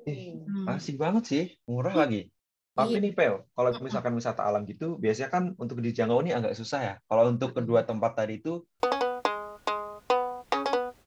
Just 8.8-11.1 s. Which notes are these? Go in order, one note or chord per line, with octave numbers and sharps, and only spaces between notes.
B3
C#4
B3
G#3
G#3
B3
C#3 C#4
C#4
B3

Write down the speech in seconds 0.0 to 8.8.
Ih, Hmm. asik banget sih, murah lagi. Tapi Iya. nih, Pel, kalau misalkan wisata alam gitu, biasanya kan untuk dijangkau nih agak susah ya. Kalau untuk kedua tempat tadi itu,